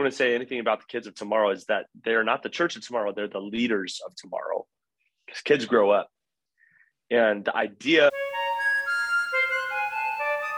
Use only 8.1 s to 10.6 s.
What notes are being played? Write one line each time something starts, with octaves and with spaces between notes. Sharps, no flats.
C#5
A#5
G#6
F6
C5
F#6
G#5
A5
D5
D#6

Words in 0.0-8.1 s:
you want to say anything about the kids of tomorrow, is that they're not the church of tomorrow, they're the leaders of tomorrow. Because kids grow up. And the idea